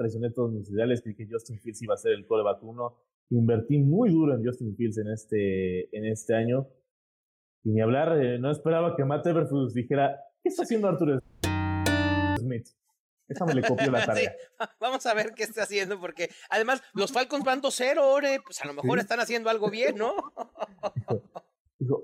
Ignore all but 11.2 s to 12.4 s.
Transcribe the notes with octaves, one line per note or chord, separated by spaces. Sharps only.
F#2 D#3
D4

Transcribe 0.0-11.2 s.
Traicioné todos mis ideales. Creí que Justin Fields iba a ser el coreback 1. Invertí muy duro en Justin Fields en este, en este año. Y ni hablar, eh, no esperaba que Matt Everflux dijera, ¿qué está haciendo Arthur